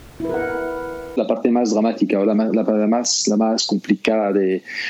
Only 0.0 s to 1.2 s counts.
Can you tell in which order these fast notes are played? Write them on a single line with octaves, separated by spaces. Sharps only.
E4 B4 A#4 F#5